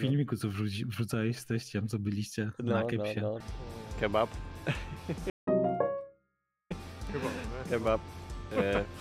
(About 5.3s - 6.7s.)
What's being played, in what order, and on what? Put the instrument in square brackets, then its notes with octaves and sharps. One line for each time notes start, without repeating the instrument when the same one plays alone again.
[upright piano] C2 C3 F#3 D#5
F5
C#5